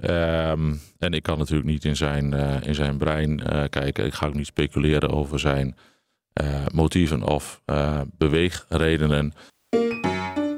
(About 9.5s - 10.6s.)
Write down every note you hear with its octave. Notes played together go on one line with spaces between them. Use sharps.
A#3
D#7
F#2
D4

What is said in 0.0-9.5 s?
Um, en ik kan natuurlijk niet in zijn, uh, in zijn brein uh, kijken. Ik ga ook niet speculeren over zijn uh, motieven of beweegredenen.